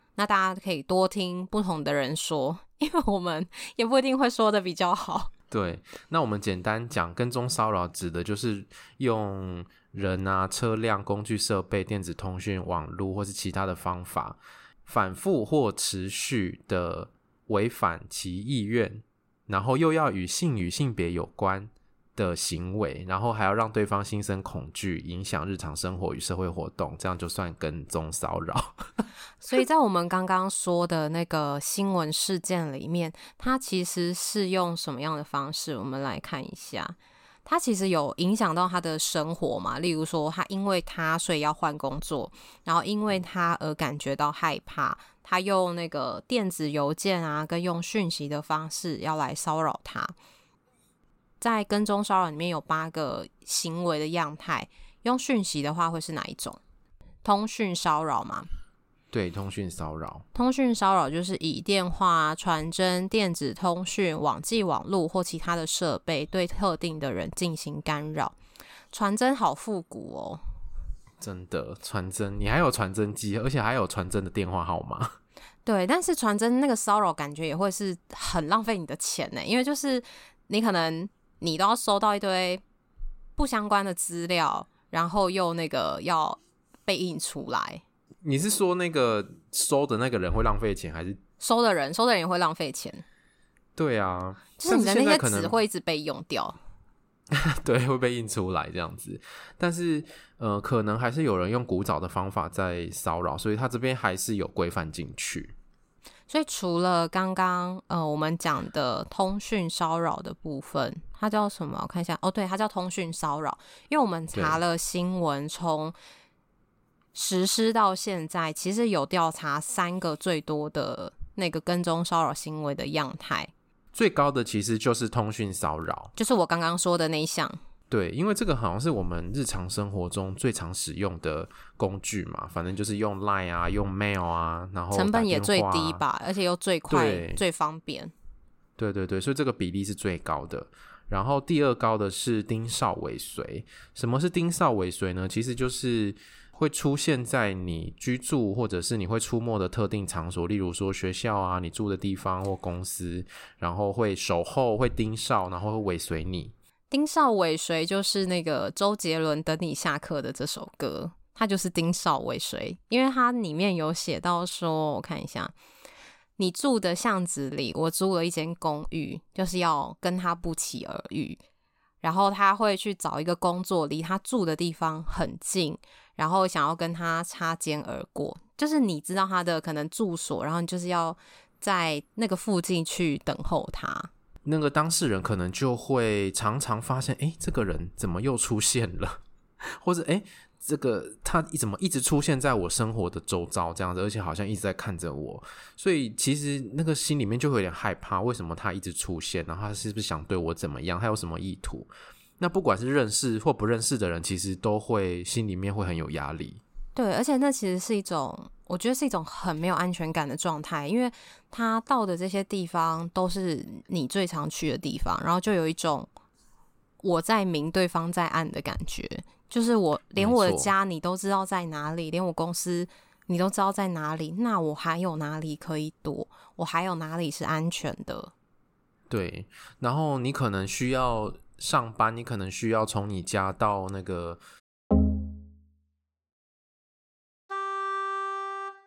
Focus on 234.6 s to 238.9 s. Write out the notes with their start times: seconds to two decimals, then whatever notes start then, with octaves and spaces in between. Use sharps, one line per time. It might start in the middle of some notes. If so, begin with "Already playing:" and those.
234.91 D#2 G#3 C4
237.50 G4